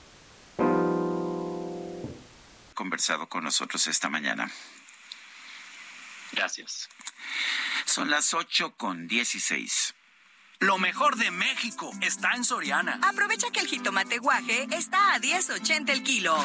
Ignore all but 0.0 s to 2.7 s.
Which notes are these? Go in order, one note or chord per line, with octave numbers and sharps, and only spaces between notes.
F3 G3 B3 D#4 F4